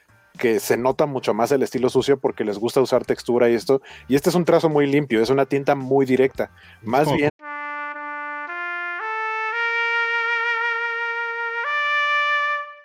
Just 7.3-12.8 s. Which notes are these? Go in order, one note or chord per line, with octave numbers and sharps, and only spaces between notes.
D4
D4
F4
A4
A#4
D5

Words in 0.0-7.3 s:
que se nota mucho más el estilo sucio porque les gusta usar textura y esto. Y este es un trazo muy limpio, es una tinta muy directa. Más como bien.